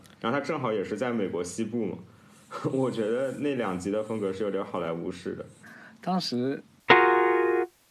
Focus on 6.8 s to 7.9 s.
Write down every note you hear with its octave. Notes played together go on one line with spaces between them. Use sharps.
F4 F#4 G#4 A#4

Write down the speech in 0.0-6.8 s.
然后他正好也是在美国西部嘛，我觉得那两集的风格是有点好莱坞式的。当时